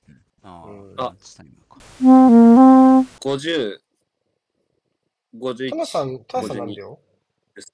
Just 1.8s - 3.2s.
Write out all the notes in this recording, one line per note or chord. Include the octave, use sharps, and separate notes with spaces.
C4
A#3
C4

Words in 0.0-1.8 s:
うんああ、うんランチタイムか。